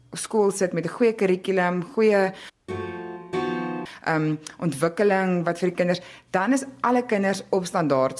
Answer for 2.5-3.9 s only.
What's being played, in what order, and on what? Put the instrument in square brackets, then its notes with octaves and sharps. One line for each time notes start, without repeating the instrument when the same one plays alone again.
[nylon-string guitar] F3 A3 F#4
D#3 F3 B3 F#4